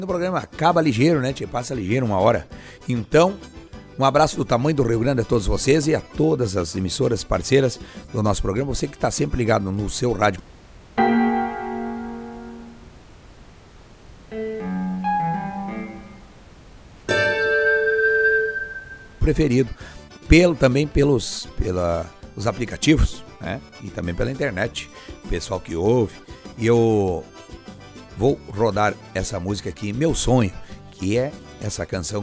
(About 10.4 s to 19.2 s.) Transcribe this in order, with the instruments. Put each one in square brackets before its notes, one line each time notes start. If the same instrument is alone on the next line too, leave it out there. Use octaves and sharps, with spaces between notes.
[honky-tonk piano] A#3 F#4 G#4 G5 B6
[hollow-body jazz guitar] A3
F#2
G#5
E3
G3
A2
[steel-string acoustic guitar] A4 D5 [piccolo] G6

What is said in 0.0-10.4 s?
do programa. Acaba ligeiro, né? Te passa ligeiro uma hora. Então, um abraço do tamanho do Rio Grande a todos vocês e a todas as emissoras parceiras do nosso programa. Você que está sempre ligado no seu rádio